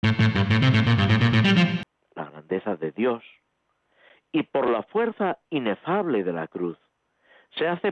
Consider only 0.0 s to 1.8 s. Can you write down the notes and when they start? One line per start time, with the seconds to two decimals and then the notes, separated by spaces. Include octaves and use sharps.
0.04 A2
0.20 A2
0.35 G2
0.50 A2
0.62 C3
0.74 A2
0.87 A#2
0.98 G2
1.09 A2
1.21 A#2
1.33 A2
1.45 G3
1.57 F3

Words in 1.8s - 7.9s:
la grandeza de Dios, y por la fuerza inefable de la cruz, se hace